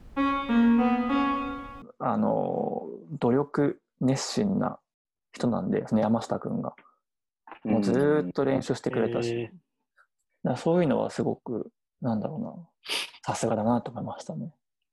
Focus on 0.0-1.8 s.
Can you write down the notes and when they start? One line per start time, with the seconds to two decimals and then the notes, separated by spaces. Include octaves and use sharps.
0.17 C#4
0.48 A#3
0.79 B3
1.10 C#4